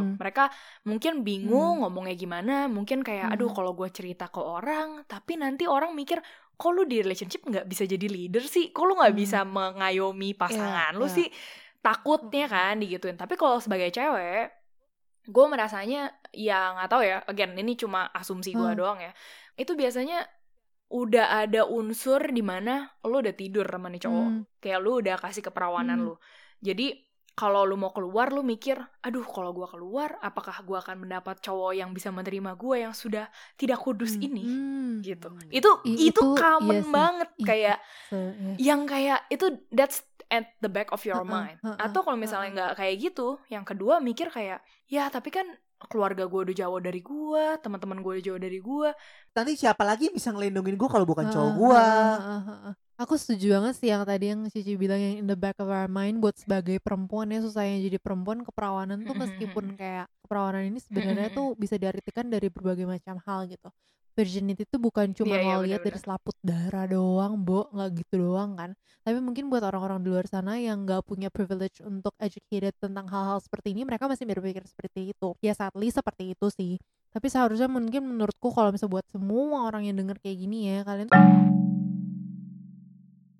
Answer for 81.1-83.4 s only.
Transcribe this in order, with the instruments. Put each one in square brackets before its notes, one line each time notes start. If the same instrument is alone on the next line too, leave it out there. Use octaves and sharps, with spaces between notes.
[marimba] C#3 F#3 G#3 D4